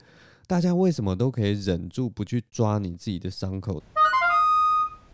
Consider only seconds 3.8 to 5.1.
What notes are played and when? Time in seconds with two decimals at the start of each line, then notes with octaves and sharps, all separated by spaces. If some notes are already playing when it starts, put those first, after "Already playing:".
3.96 D#5
4.05 F#6
4.13 C6
4.21 F5
4.30 D#6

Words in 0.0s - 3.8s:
大家为什么都可以忍住不去抓你自己的伤口？